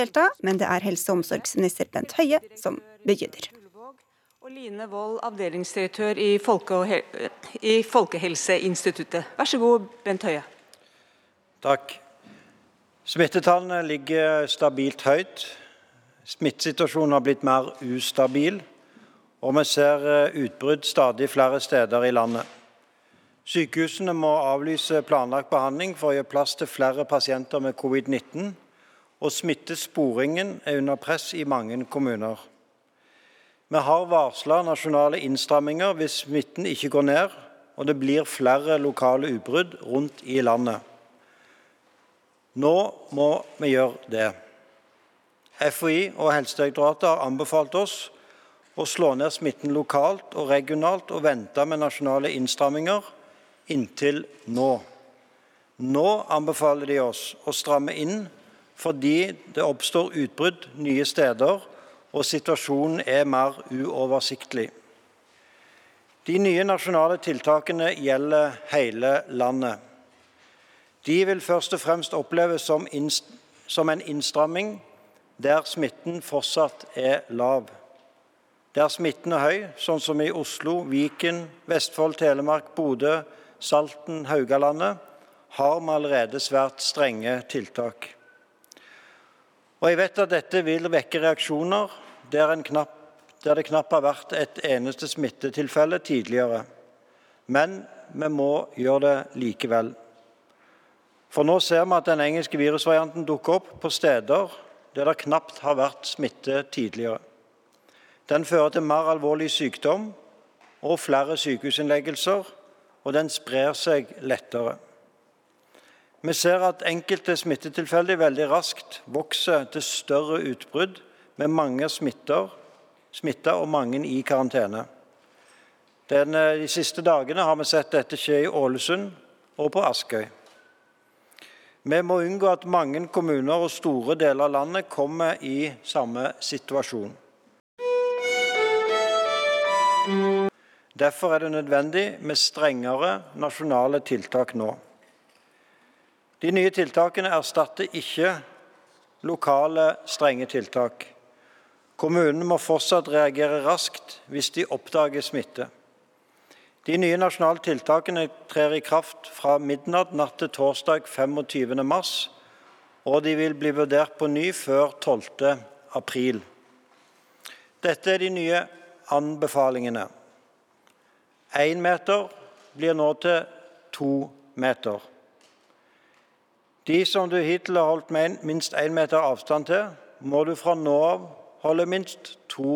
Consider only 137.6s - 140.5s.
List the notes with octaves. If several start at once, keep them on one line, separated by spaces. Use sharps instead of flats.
B4
F#5
A4
E5
D5
B5
G3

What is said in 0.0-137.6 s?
delta, men det er helse- og omsorgsminister Bent Høie som begynner. Og Line Wold, avdelingsdirektør i, Folke i, Folkehelseinstituttet. Vær så god, Bent Høie. Takk. Smittetallene ligger stabilt høyt. Smittesituasjonen har blitt mer ustabil, og vi ser eh, utbrudd stadig flere steder i landet. Sykehusene må avlyse planlagt behandling for å gjøre plass til flere pasienter med covid-19, og smittesporingen er under press i mange kommuner. Vi har varsla nasjonale innstramminger hvis smitten ikke går ned og det blir flere lokale utbrudd rundt i landet. Nå må vi gjøre det. FHI og Helsedirektoratet har anbefalt oss å slå ned smitten lokalt og regionalt og vente med nasjonale innstramminger inntil nå. Nå anbefaler de oss å stramme inn fordi det oppstår utbrudd nye steder og situasjonen er mer uoversiktlig. De nye nasjonale tiltakene gjelder hele landet. De vil først og fremst oppleves som, som en innstramming der smitten fortsatt er lav. Der smitten er høy, sånn som i Oslo, Viken, Vestfold, Telemark, Bodø, Salten, Haugalandet, har vi allerede svært strenge tiltak. Og Jeg vet at dette vil vekke reaksjoner der, knapp, der det knapt har vært et eneste smittetilfelle tidligere. Men vi må gjøre det likevel. For nå ser vi at den engelske virusvarianten dukker opp på steder der det knapt har vært smitte tidligere. Den fører til mer alvorlig sykdom og flere sykehusinnleggelser, og den sprer seg lettere. Vi ser at enkelte smittetilfeller veldig raskt vokser til større utbrudd med mange smitta og mange i karantene. Den, eh, de siste dagene har vi sett dette skje i Ålesund og på Askøy. Vi må unngå at mange kommuner og store deler av landet kommer i samme situasjon.